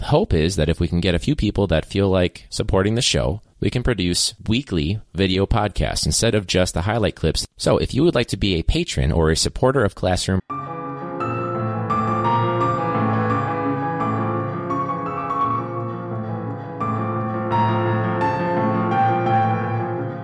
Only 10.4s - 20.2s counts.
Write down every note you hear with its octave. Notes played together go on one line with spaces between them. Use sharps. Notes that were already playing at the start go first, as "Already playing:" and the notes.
C#3 D6
E3
C#3
F3
A#2 E6
F3
A2
E3
A2 D6
F3 D6
A#2 A#5
F3
C#3 D6
E3
A2
E3
C#3 D6
E3
C#3
E3
A2 D6
F3
C#3
F3
C#3 C#6
E3 C#6
C#3 E6
D6
E3
C#6
A#2 C#6
F3
A#2
F3
A2
E3
C#3
E3
A2 D6
F3
A2
F3
A2 A#5
F3
A2
F3
C#3 A5
F3
A2
F3
A#2 G5
F3
A2 G5
E3
A#2
F3
C#3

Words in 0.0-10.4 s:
hope is that if we can get a few people that feel like supporting the show, we can produce weekly video podcasts instead of just the highlight clips. So if you would like to be a patron or a supporter of Classroom